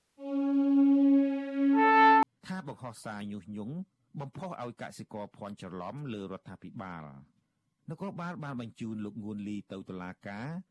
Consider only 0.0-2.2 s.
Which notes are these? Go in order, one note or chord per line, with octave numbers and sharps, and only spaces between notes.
C#4
A4